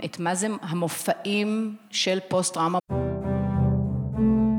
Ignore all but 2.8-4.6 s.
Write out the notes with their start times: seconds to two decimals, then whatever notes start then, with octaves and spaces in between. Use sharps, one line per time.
2.90 E2 C3 G3
3.22 E2 C3 G3
3.54 E2 C3
3.85 D2 C3
4.16 C2 C3 A3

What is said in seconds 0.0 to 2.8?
את מה זה המופעים של פוסט-טראומה